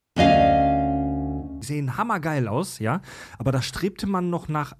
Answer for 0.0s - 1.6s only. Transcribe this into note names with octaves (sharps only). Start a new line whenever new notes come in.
D2 C#4 D#5 F5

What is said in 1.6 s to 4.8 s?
sehen hammergeil aus, ja, aber da strebte man noch nach